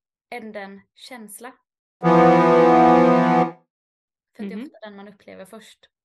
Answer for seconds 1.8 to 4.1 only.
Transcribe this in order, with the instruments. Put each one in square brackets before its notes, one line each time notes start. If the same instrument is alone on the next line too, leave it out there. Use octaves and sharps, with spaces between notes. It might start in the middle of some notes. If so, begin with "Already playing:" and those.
[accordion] E3 F3 B3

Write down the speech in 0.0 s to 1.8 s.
änden känsla.